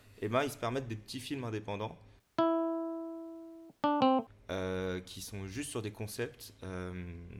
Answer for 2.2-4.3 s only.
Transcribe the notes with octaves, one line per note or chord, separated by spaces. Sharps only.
E4
D4
C4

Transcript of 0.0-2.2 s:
eh ben, ils se permettent des petits films indépendants